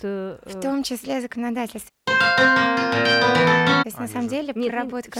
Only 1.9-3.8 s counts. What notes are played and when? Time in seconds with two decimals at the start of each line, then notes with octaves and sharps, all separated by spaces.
2.07 C5
2.20 F5
2.37 C4
2.56 A#3
2.77 F4
2.92 A#2
3.05 G5
3.21 B3
3.35 E3
3.47 A4
3.67 C#4